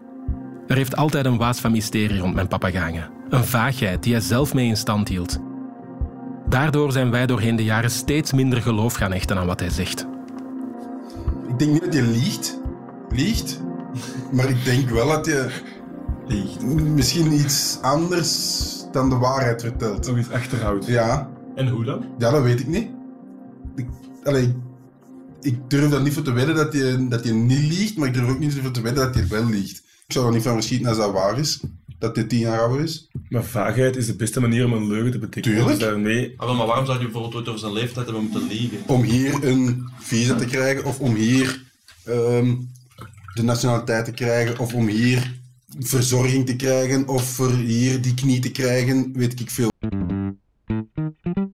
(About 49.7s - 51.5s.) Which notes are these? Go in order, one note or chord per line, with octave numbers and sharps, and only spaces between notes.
A2
G2
F2
G2
A2
D#3
F3
G3